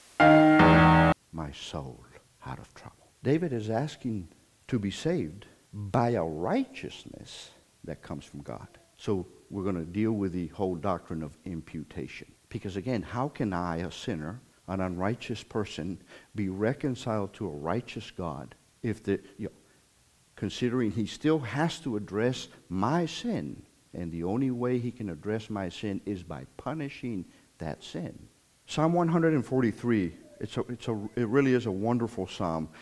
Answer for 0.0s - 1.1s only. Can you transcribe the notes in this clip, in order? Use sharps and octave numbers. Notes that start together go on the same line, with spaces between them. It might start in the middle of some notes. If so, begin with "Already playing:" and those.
D#3 F5
E2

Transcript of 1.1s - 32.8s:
my soul out of trouble. David is asking to be saved by a righteousness that comes from God. So we're going to deal with the whole doctrine of imputation. Because again, how can I, a sinner, an unrighteous person, be reconciled to a righteous God if the, you know, considering he still has to address my sin, and the only way he can address my sin is by punishing that sin. Psalm 143, it's a, it's a, it really is a wonderful psalm.